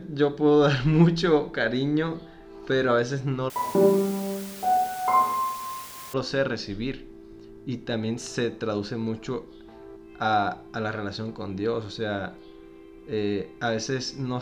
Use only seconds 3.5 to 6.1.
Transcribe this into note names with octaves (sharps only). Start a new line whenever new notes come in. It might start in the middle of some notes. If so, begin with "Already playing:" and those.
B5
G3
F#5
C6